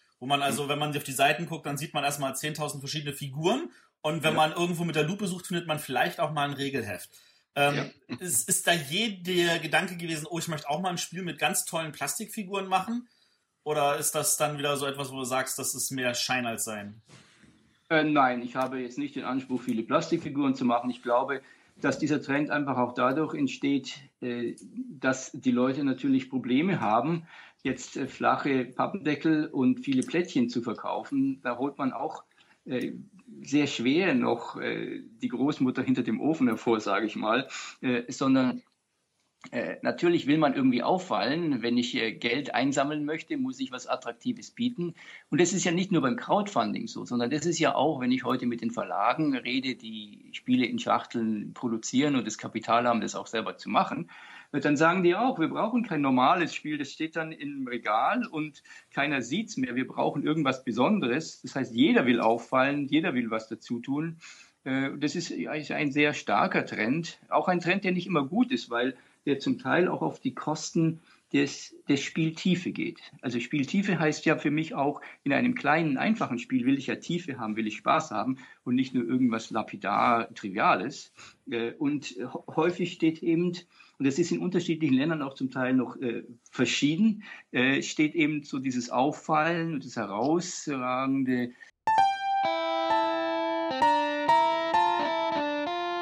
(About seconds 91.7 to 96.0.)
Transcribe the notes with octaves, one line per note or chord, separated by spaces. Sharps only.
A5
G5
E4
A5
C4
D4 A#5
E4 A#5
F4 A5
D4
E4
E4
D4
F4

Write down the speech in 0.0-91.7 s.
Wo man also, wenn man auf die Seiten guckt, dann sieht man erstmal 10.000 verschiedene Figuren. Und wenn man irgendwo mit der Lupe sucht, findet man vielleicht auch mal ein Regelheft. Ähm, ist, ist da je der Gedanke gewesen, oh, ich möchte auch mal ein Spiel mit ganz tollen Plastikfiguren machen? Oder ist das dann wieder so etwas, wo du sagst, das ist mehr Schein als Sein? Äh, nein, ich habe jetzt nicht den Anspruch, viele Plastikfiguren zu machen. Ich glaube, dass dieser Trend einfach auch dadurch entsteht, äh, dass die Leute natürlich Probleme haben, jetzt äh, flache Pappendeckel und viele Plättchen zu verkaufen. Da holt man auch sehr schwer noch äh, die Großmutter hinter dem Ofen hervor, sage ich mal, äh, sondern äh, natürlich will man irgendwie auffallen. Wenn ich äh, Geld einsammeln möchte, muss ich was Attraktives bieten. Und das ist ja nicht nur beim Crowdfunding so, sondern das ist ja auch, wenn ich heute mit den Verlagen rede, die Spiele in Schachteln produzieren und das Kapital haben, das auch selber zu machen, äh, dann sagen die auch, wir brauchen kein normales Spiel, das steht dann im Regal und keiner sieht's mehr. Wir brauchen irgendwas Besonderes. Das heißt, jeder will auffallen, jeder will was dazu tun. Äh, Das ist eigentlich ein sehr starker Trend, auch ein Trend, der nicht immer gut ist, weil der zum Teil auch auf die Kosten des, des Spieltiefe geht. Also Spieltiefe heißt ja für mich auch, in einem kleinen, einfachen Spiel will ich ja Tiefe haben, will ich Spaß haben und nicht nur irgendwas lapidar, triviales. Äh, Und häufig steht eben, und das ist in unterschiedlichen Ländern auch zum Teil noch äh, verschieden, äh, steht eben so dieses Auffallen und das herausragende